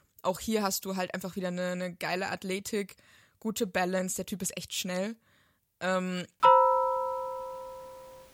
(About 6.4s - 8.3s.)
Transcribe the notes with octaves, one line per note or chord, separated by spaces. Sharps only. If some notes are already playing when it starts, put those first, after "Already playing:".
C5 A#5 B5 E6